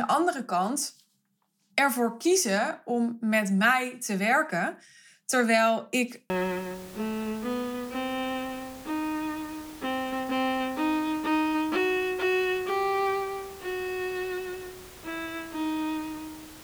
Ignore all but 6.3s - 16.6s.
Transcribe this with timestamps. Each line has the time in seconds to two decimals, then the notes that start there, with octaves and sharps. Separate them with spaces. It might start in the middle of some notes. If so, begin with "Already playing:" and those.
Already playing: F#3
6.96 A3
7.43 B3
7.91 C4
8.86 D#4
9.81 C4
10.29 C4
10.76 D#4
11.24 D#4
11.71 F#4
12.19 F#4
12.66 G4
13.61 F#4
15.04 E4
15.52 D#4